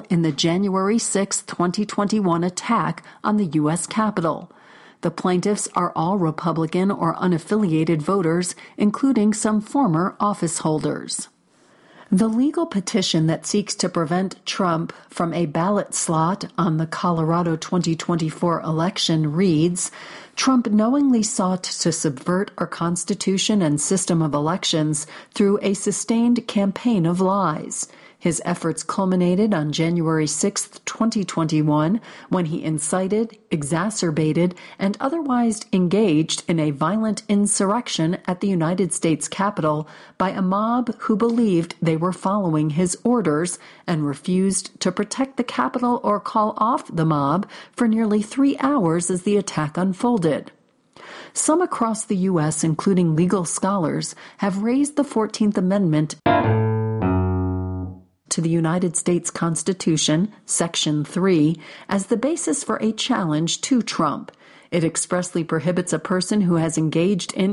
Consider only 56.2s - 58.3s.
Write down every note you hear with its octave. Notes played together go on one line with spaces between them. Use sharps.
A#3 D4 E4 F4
A2
F#2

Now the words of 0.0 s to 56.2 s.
in the January 6, 2021 attack on the U.S. Capitol. The plaintiffs are all Republican or unaffiliated voters, including some former office holders. The legal petition that seeks to prevent Trump from a ballot slot on the Colorado 2024 election reads Trump knowingly sought to subvert our Constitution and system of elections through a sustained campaign of lies. His efforts culminated on January 6, 2021, when he incited, exacerbated, and otherwise engaged in a violent insurrection at the United States Capitol by a mob who believed they were following his orders and refused to protect the Capitol or call off the mob for nearly three hours as the attack unfolded. Some across the U.S., including legal scholars, have raised the 14th Amendment